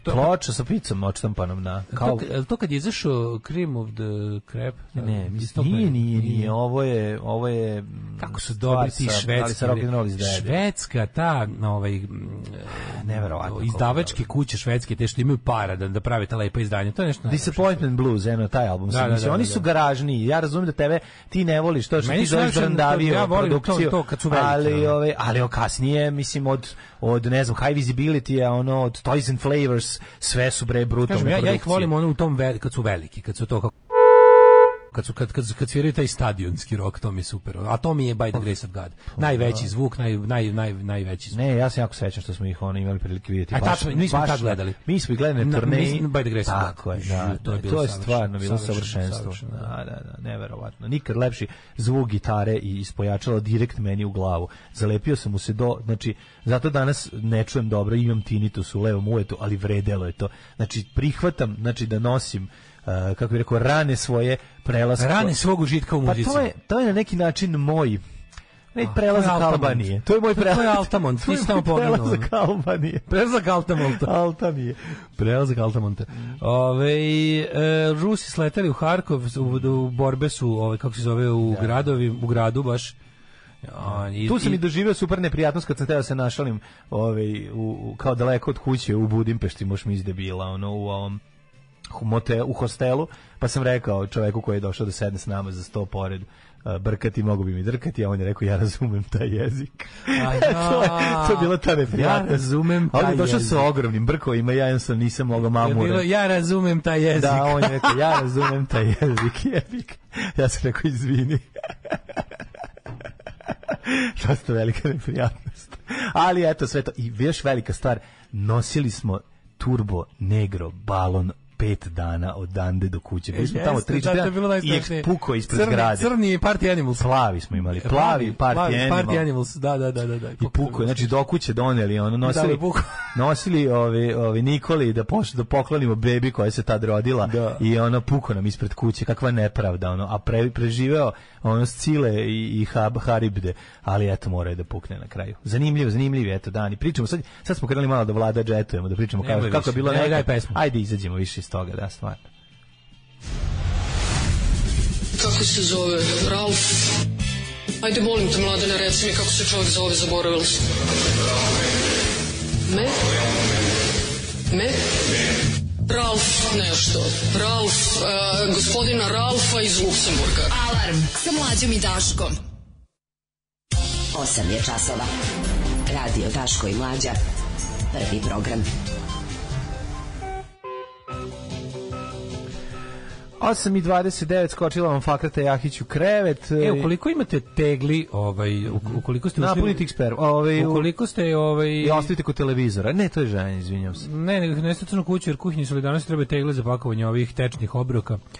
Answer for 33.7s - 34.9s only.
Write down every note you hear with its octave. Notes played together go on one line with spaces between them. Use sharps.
A4 B4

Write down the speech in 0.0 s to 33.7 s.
To, Ploča sa picom odštampanom na, kao, to, kad je izašao Cream of the Crab? Ne, mislim, nije, nije, nije, ovo je, ovo je... mm, Kako su dobri ti švedski. Švedska, ta, ovaj, mm, Neverovatno. izdavačke kuće švedske, te što imaju para da, da prave ta lepa izdanja, to je nešto. Disappointment Blues, eno, taj album. Da, da, da, Oni da, su da. garažni. Ja razumem da tebe ti ne voliš to što Meni ti zoveš brandavio ja volim to- produkciju. to kad su veliki, ali, ono. ove, ali o, kasnije, mislim, od, od, ne znam, High Visibility, a ono, od Toys and Flavors, sve su bre brutalne ja, ja ih volim ono u tom ve, kad su veliki, kad su to kao